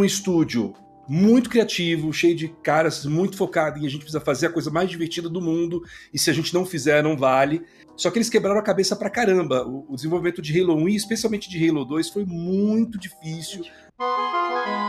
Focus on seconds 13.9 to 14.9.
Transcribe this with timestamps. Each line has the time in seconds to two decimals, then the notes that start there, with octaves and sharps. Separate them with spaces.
14.00 B3 C6
14.17 G#4
14.33 F4 C6
14.44 B3 C6
14.55 G#5
14.65 G#3 B5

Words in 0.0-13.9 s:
um estúdio muito criativo, cheio de caras, muito focado em a gente precisa fazer a coisa mais divertida do mundo, e se a gente não fizer, não vale. Só que eles quebraram a cabeça pra caramba. O, desenvolvimento de Halo 1 e especialmente de Halo 2 foi muito difícil,